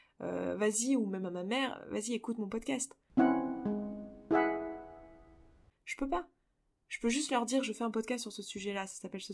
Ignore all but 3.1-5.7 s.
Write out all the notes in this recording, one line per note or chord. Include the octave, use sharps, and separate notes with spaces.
C4 C#4 E4 F#5
G#3
E4 G#4 E5 F#5